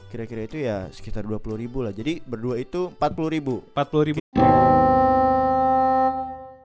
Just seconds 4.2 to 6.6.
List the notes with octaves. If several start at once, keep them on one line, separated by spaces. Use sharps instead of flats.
G#1 D#2 B2 C4